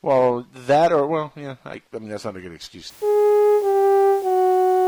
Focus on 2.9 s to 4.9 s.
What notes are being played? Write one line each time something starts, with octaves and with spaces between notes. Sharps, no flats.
G#4
G4
F#4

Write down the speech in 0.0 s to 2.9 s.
Well, that or well, yeah. I, I mean, that's not a good excuse.